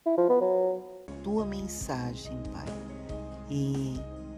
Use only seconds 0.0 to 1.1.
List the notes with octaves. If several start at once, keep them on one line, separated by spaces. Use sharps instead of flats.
E4
F3
B3
F#3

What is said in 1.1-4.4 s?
Tua mensagem, Pai, e,